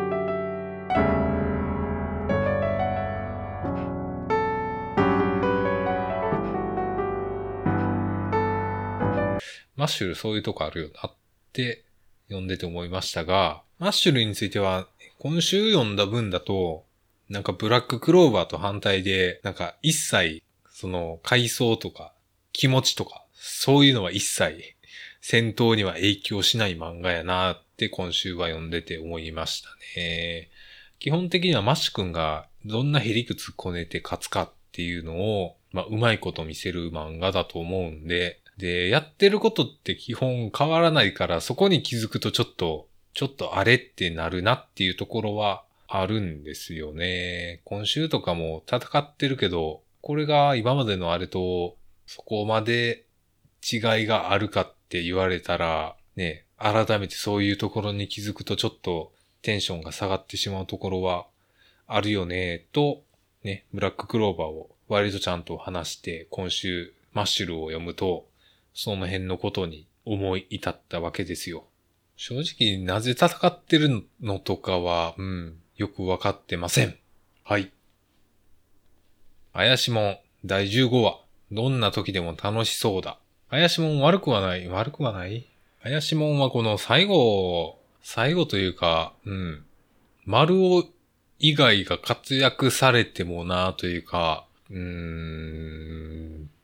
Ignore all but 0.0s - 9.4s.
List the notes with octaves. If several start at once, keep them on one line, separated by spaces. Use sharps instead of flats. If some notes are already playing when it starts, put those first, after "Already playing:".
Already playing: F#2 D3 F#3 F#4 G4
E5
E5
F#5
E1 D2 C#3 G3 E5
G1 G2 D3 C#5
D5
E5
F#5
E5
E2 B2 F#3 C#4
A4
A1 G2 F#3 C#4 G4
G4
B4
C#5
F#5
E5
A4
G1 G2 E3 A3 G4
F#4
F#4
G4
G1 G2 E3 B3
A4
A1 G2 E3 B3 B4
D5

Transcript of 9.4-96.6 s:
マッシュルそういうとこあるよなって読んでて思いましたが、マッシュルについては、今週読んだ分だと、なんかブラッククローバーと反対で、なんか一切その、階層とか、気持ちとか、そういうのは一切、戦闘には影響しない漫画やなって今週は読んでて思いましたね。基本的にはマッシュ君がどんなヘリクツこねて勝つかっていうのを、まあ、うまいこと見せる漫画だと思うんで、で、やってることって基本変わらないから、そこに気づくとちょっと、ちょっとあれってなるなっていうところはあるんですよね。今週とかも戦ってるけど、これが今までのあれとそこまで違いがあるかって言われたら、ね、改めてそういうところに気づくとちょっとテンションが下がってしまうところはあるよね、と、ね、ブラッククローバーを割とちゃんと話して今週マッシュルを読むと、その辺のことに思い至ったわけですよ。正直なぜ戦ってるのとかは、うん、よくわかってません。はい。怪しもん第15話。どんな時でも楽しそうだ。怪しもん悪くはない。悪くはない？怪しもんはこの最後、最後というか、うん。丸尾以外が活躍されてもなというか、うーん。